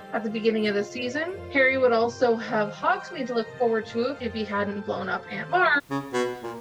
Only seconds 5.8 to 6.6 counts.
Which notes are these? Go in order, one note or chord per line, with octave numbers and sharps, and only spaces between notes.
C#3
B2
A#2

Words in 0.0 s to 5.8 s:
at the beginning of the season. Harry would also have Hogsmeade to look forward to if he hadn't blown up Aunt